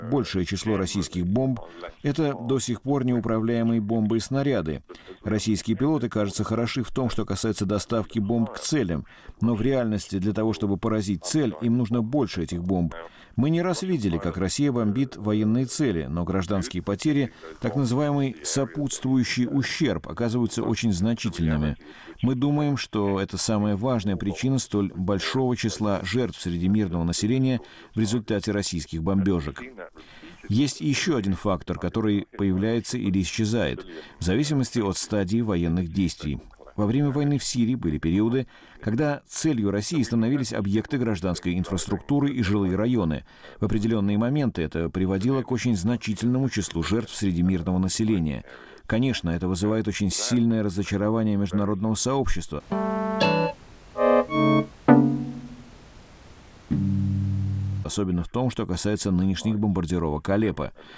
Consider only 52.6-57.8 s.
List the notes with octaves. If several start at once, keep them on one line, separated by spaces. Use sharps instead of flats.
G3 A3
E3 D4 C#5 D5 A5
B3 G#4 C5 D5 D#5
C#3 A3 D#4 C#6
C#3 A#3 B3 D4
G2 C#3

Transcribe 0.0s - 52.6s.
большее число российских бомб— это до сих пор неуправляемые бомбы и снаряды. Российские пилоты, кажется, хороши в том, что касается доставки бомб к целям, но в реальности для того, чтобы поразить цель, им нужно больше этих бомб. Мы не раз видели, как Россия бомбит военные цели, но гражданские потери, так называемый сопутствующий ущерб, оказываются очень значительными. Мы думаем, что это самая важная причина столь большого числа жертв среди мирного населения в результате российских бомбежек. Есть еще один фактор, который появляется или исчезает, в зависимости от стадии военных действий. Во время войны в Сирии были периоды, когда целью России становились объекты гражданской инфраструктуры и жилые районы. В определенные моменты это приводило к очень значительному числу жертв среди мирного населения. Конечно, это вызывает очень сильное разочарование международного сообщества,